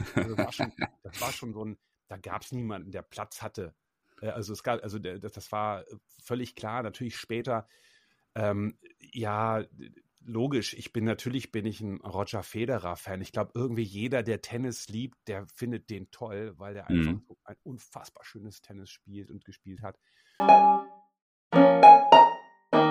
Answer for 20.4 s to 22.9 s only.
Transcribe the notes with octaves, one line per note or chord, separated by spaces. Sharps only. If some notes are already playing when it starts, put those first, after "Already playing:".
Already playing: G3 C#4
G#5
F3 A#3 C#4
G#5
A#5
D#3 A#3 D#4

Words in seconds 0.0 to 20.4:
Also das, war schon, das war schon so ein, da gab es niemanden, der Platz hatte äh, also es gab, also das war völlig klar. Natürlich später, ähm, ja, logisch. Ich bin natürlich bin ich ein Roger Federer Fan. Ich glaube irgendwie jeder, der Tennis liebt, der findet den toll, weil der mhm. einfach so ein unfassbar schönes Tennis spielt und gespielt hat.